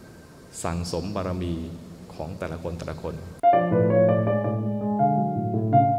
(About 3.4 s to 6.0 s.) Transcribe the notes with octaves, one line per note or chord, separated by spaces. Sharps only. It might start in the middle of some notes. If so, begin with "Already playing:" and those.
F5
F3 D5
A2 B4
F3 C#5
A2 D5
G#3 D5
A2 D5
G#3
G#3
D3 F5
F#3
A2
A2
C#3 F5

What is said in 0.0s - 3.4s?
สั่งสมบารมีของแต่ละคนแต่ละคน